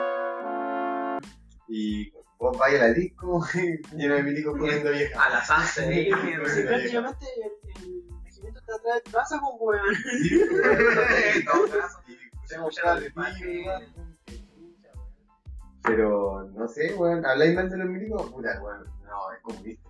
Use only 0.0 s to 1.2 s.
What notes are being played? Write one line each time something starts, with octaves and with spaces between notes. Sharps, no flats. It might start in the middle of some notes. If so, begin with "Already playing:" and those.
Already playing: B3 F4 C#5
A3 C#4 F4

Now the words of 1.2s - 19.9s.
Mm. Y vos vais a la disco, lleno de milicos poniendo viejas. A las 11 de ahí, Sí, Sí, prácticamente el, regimiento está atrás de tu casa, pues, weón. Sí, weón. Pero, no sé, weón, ¿habláis mal de los milicos? Puta, weón, no, es comunista.